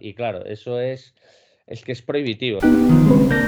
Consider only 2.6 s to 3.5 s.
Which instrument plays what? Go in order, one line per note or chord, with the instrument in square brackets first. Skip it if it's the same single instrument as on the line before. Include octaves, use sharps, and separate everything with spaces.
[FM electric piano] B3 D#4 F#6 [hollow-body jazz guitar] G4
[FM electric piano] B3
[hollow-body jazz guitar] D#3 F3
[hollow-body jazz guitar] C#3 G#3 [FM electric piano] G3 C4 B4
[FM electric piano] C4
[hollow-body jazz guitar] A#3 D4 [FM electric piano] G6 A#6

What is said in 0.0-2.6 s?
Y claro, eso es, es que es prohibitivo.